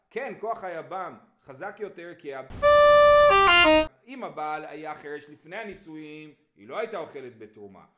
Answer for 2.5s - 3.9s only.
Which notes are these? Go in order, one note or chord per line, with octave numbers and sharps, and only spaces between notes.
D5
G4
F4
D#4